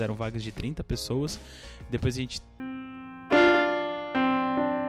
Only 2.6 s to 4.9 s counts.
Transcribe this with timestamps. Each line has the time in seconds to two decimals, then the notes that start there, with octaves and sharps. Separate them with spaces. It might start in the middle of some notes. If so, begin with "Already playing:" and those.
Already playing: C4
3.32 D4 F4
4.15 C4
4.57 D4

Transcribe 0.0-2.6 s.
eram vagas de 30 pessoas. Depois a gente